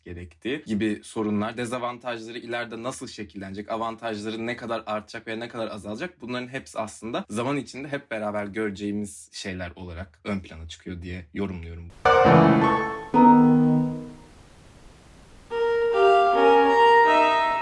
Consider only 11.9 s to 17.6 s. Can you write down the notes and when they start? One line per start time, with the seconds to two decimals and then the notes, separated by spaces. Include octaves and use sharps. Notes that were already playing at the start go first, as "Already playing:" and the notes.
12.05 A#4 C5 D5 F#5 D6 F#6
12.25 C#2 E3 A3
12.61 A4 C#6
13.14 D#3 B3 A4 A#5 E6
15.50 A#4
15.93 G4 F5
16.35 C#4 A#4
16.65 A#4 A#5
17.06 D#4 E5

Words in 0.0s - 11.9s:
gerektiği gibi sorunlar, dezavantajları ileride nasıl şekillenecek, avantajları ne kadar artacak veya ne kadar azalacak bunların hepsi aslında zaman içinde hep beraber göreceğimiz şeyler olarak ön plana çıkıyor diye yorumluyorum